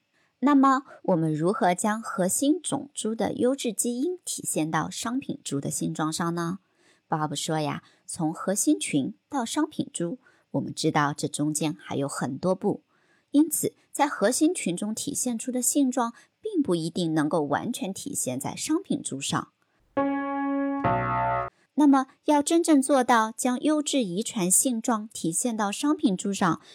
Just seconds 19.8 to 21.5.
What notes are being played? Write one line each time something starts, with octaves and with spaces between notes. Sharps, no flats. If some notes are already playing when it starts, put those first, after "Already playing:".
C#4
B1